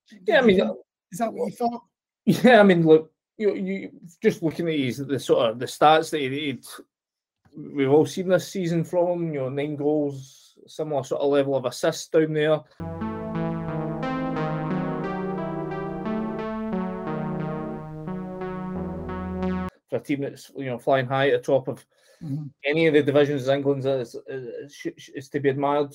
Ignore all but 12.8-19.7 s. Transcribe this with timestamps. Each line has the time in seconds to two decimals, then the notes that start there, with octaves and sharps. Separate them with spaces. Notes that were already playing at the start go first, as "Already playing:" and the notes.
Already playing: F#2 E3
13.01 A3
13.35 E3
13.68 D#3
14.03 C4
14.36 D#3
14.70 F#3
15.04 G4
15.38 E4
15.71 G4
16.05 A3
16.39 A3
16.72 F#3
17.07 D#3
17.39 D#3
17.74 D#3
18.07 F#3
18.41 F#3
18.75 E2
19.09 F#3
19.42 F#3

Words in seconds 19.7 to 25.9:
for a team that's you know flying high at the top of mm-hmm. any of the divisions in England is, is, is, to be admired.